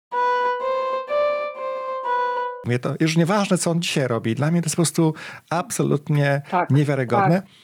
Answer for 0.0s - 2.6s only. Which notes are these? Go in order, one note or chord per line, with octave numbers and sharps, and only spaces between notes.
B4
C5
D5
C5
B4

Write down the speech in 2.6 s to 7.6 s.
Mówię, to już nieważne, co on dzisiaj robi. Dla mnie to jest po prostu absolutnie Tak, niewiarygodne. tak.